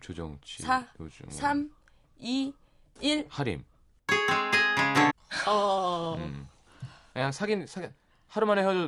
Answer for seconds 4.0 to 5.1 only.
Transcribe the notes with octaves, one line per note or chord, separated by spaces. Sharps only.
G#4 C#5
G#3 C4
G#4 D#5 G#5
C#3 G#3
B2 D3 A4 C#5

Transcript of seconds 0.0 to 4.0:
조정치, 사, 노중훈, 3, 2, 1. 하림.